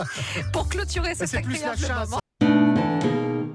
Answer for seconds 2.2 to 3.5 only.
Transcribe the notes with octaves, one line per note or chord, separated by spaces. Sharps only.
B2 A3 B3 D4 D#4
D3 E3 A5
B2 D#3 A#3 D#4 G#4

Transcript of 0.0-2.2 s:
Pour clôturer cet agréable moment.